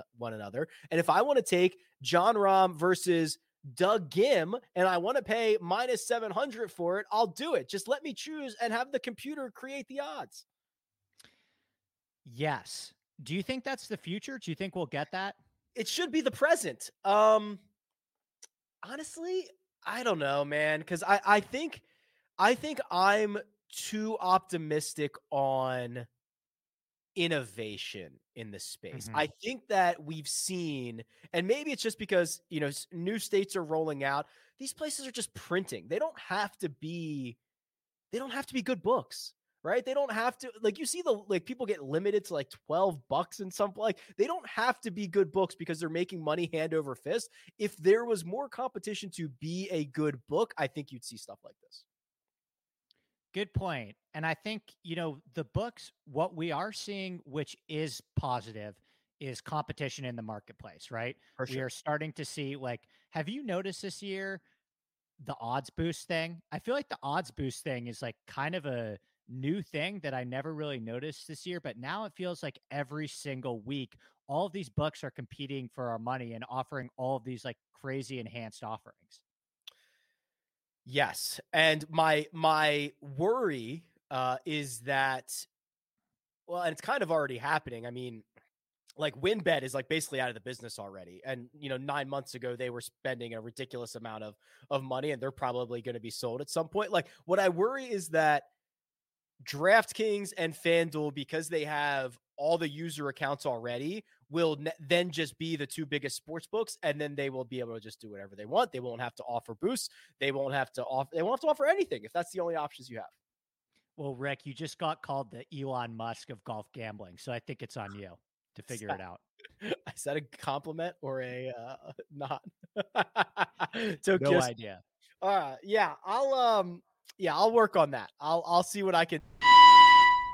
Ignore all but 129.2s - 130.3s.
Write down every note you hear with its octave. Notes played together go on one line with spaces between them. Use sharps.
B5